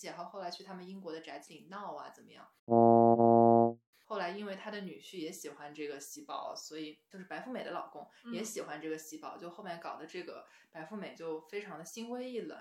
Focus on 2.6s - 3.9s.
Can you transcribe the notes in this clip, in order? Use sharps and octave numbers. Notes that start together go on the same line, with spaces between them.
A#2
A#2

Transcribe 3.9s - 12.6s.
后来因为他的女婿也喜欢这个喜宝，所以就是白富美的老公也喜欢这个喜宝，就后面搞得这个白富美就非常的心灰意冷。